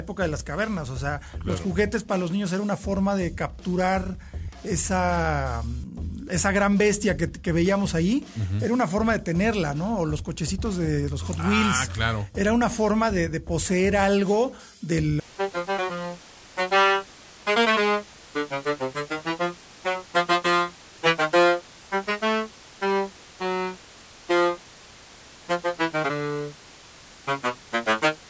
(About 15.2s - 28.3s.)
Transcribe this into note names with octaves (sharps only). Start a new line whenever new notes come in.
G3
F3
G3
F#3
F3
F#3
G3
G#3
A#3
A3
G#3
D3
C#3
D3
C3
D3
D#3
E3
F3
F#3
F3
F3
F3
E3
D#3
F3
G3
G#3
A3
G3
F#3
F3
F3
F3
E3
D#3
C#3
D3
C#3
B2
A#2
A2
D#3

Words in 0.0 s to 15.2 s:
época de las cavernas, o sea, los juguetes para los niños era una forma de capturar esa, esa gran bestia que, veíamos ahí, era una forma de tenerla, ¿no? O los cochecitos de los Hot ah, Wheels. claro. Era una forma de, poseer algo del